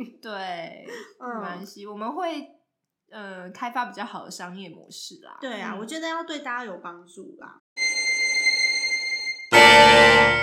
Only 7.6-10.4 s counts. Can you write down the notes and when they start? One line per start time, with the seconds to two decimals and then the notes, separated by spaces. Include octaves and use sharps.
7.78 C7
9.53 D2 A#2 D5 A5 F6 B6 C#7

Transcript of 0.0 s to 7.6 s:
对，没关嗯，系，我们会呃开发比较好的商业模式啦。对啊，嗯我觉得要对大家有帮助啦。